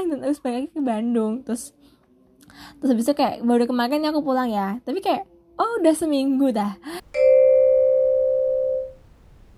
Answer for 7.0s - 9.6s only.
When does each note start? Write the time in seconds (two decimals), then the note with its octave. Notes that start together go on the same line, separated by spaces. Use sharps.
7.14 C5 D5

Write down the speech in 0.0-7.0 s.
Dan terus balik ke Bandung. Terus terus habis itu kayak baru kemarin aku pulang ya. Tapi kayak oh udah seminggu dah.